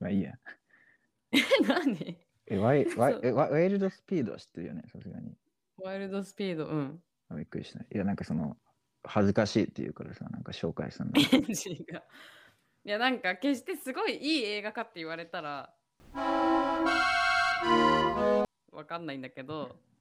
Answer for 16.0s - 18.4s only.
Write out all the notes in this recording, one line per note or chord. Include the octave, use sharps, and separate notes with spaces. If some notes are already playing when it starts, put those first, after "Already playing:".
C4 C#4 E4
F5 F#5 C#6 E6 F6 G6
D#2 F4 B5
G#3 B3